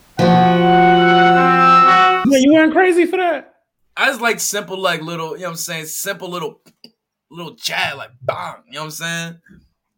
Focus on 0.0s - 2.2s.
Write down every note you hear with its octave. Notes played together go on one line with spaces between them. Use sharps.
F3 F#4 F#5
E6
C4
F#4